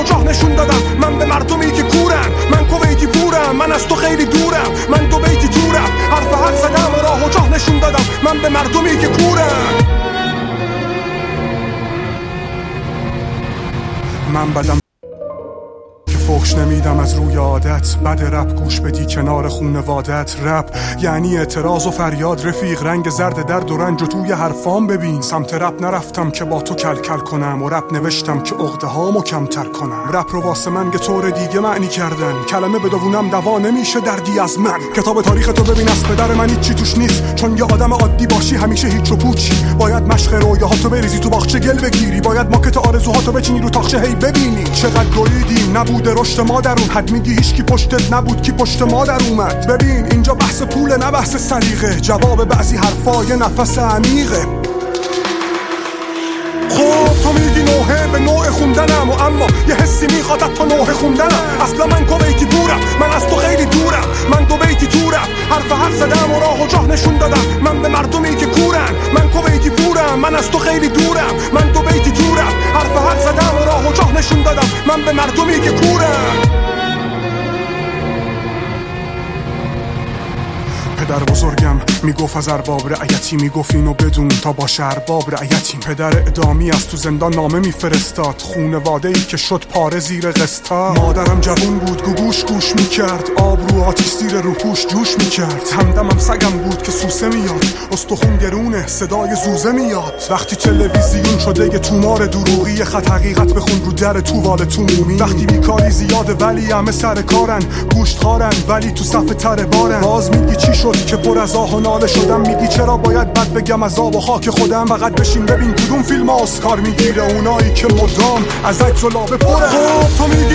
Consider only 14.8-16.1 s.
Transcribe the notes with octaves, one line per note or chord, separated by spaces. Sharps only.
B4
D#5
D5
C6
A#4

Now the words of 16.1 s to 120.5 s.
که فخش نمیدم از روی عادت. بد رپ گوش بدی کنار خونوادت رپ یعنی اعتراض و فریاد رفیق رنگ زرد درد و رنج و توی حرفام ببین. سمت رپ نرفتم که با تو کلکل کل کنم و رپ نوشتم که عقده هامو کمتر کنم. رپ رو واسه من که طور دیگه معنی کردن. کلمه بدونم دوا نمیشه دردی از من. کتاب تاریخ تو ببین از پدر من چی توش نیست. چون یه آدم عادی باشی همیشه هیچ و پوچی. باید مشق رویاهاتو بریزی تو باغچه گل بگیری. باید ماکت آرزوهاتو بچینی رو تاخچه. هی ببینی چقدر دویدیم نبوده رشد ما درون حد میگی هیچکی پشتت نبود کی پشت ما در اومد. ببین اینجا بحث پول نه بحث سلیقه. جواب بعضی حرفا یه نفس عمیقه. خب تو نوحه به نوع خوندنم و اما یه حسی می‌خواد تا نوحه خوندنم. اصلا من کویتی دورم. من از تو خیلی دورم. من دو بیتی تورم حرف حق زدم و راه و جاه نشون دادم. من به مردمی که کورن من کویتی پورم. من از تو خیلی دورم. من دو بیتی تورم حرف حق زدم و راه و جاه نشون دادم. من به مردمی که کورم. مادر بزرگم می‌گفت از ارباب رعیتی می‌گفت اینو بدون تا باشه ارباب رعیتیم پدر ادامی از تو زندان نامه میفرستاد. خونواده ای که شد پاره زیر قسطا مادرم جوون بود گوگوش گوش می‌کرد. آب رو آتیش زیر روپوش جوش می‌کرد. همدمم سگم بود که سوسه میاد. استخون گرونه صدای زوزه میاد. وقتی تلویزیون شده یه تومار دروغی خط حقیقت بخون رو در تووال تو مومی وقتی بیکاری زیاده ولی همه سر کارن گوشت خارن ولی تو صف تر بارن. باز میگی چی شد؟ که پر از آه و ناله شدم. میگی چرا باید بد بگم از آب و خاک خودم؟ فقط بشین ببین کدوم فیلم آسکار می‌گیره. اونایی که مدام از عکس و لابه پره. خب تو میگی